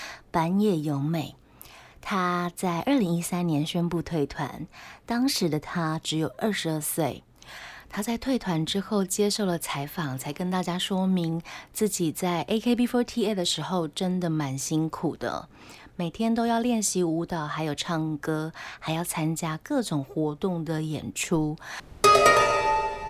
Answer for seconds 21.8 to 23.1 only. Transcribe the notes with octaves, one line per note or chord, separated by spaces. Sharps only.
G#4
E5
A#4
A5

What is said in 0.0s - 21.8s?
板野友美。她在二零一三年宣布退团，当时的她只有二十二岁。她在退团之后接受了采访，才跟大家说明 自己在 AKB48 的时候真的蛮辛苦的，每天都要练习舞蹈，还有唱歌，还要参加各种活动的演出。